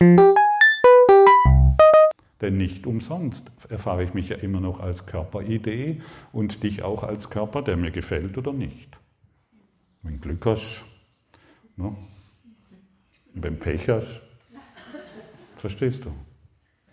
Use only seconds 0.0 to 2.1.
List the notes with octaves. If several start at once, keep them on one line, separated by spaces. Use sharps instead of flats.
F3
G4
G#5
A6
B4
G4
B5
C2
D#5
D#5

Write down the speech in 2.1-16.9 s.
Denn nicht umsonst erfahre ich mich ja immer noch als Körperidee und dich auch als Körper, der mir gefällt oder nicht. Wenn Glück hast, ne? wenn Pech hast, Verstehst du?